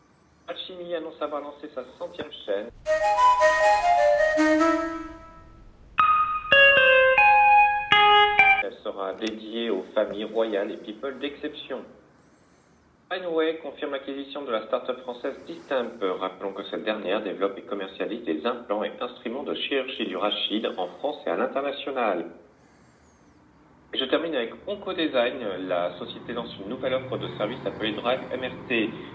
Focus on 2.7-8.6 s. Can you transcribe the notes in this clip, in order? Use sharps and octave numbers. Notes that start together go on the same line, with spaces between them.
D#5
G#5
B5
D#5
G#5
F5
D5
D#5
D#4
E4
D#6
C#5
C5
G#5
G#4
G5